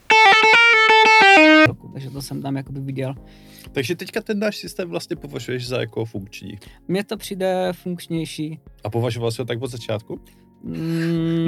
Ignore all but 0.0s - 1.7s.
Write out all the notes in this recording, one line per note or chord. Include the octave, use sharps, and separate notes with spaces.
A4
G4
A4
A4
A#4
A4
A4
A4
G4
D#4